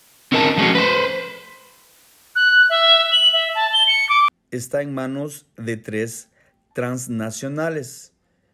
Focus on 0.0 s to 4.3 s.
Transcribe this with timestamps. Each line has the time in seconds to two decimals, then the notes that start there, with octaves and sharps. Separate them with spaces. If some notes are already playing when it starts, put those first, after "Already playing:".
0.32 C4 C#4 D#4 A#4 D#5 A5
0.57 F3 G#3 A3 C#4 F#4
0.75 B4 C5
2.36 F#6
2.70 E5
3.12 F#7
3.33 E5
3.55 A5
3.73 G7
3.87 C#7
4.09 D6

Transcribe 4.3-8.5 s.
está en manos de tres transnacionales.